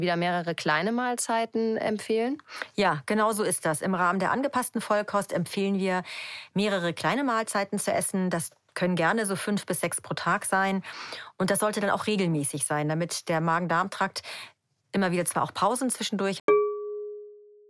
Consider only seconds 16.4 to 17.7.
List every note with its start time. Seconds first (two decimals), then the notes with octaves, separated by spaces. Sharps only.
16.48 G#4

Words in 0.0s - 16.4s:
wieder mehrere kleine Mahlzeiten empfehlen? Ja, genau so ist das. Im Rahmen der angepassten Vollkost empfehlen wir, mehrere kleine Mahlzeiten zu essen. Das können gerne so fünf bis sechs pro Tag sein. Und das sollte dann auch regelmäßig sein, damit der Magen-Darm-Trakt immer wieder zwar auch Pausen zwischendurch